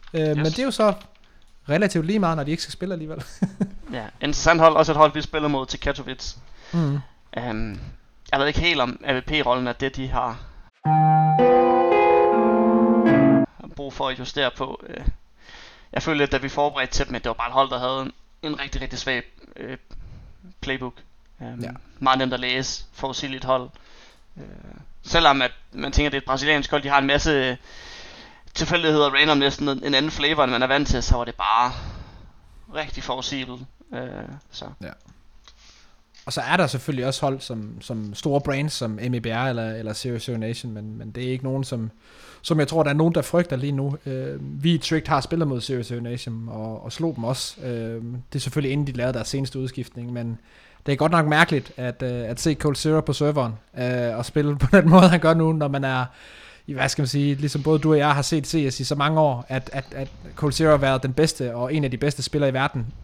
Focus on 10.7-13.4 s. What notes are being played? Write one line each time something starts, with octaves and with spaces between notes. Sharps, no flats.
D#3 G5
F3 B3 B4
G#4
A3 A#3
A#2 C#3 E4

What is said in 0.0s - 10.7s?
Øh, yes. Men det er jo så relativt lige meget, når de ikke skal spille alligevel. ja, interessant hold. Også et hold, vi spiller mod til Katowice. Mm. Um, jeg ved ikke helt om AVP-rollen er det, de har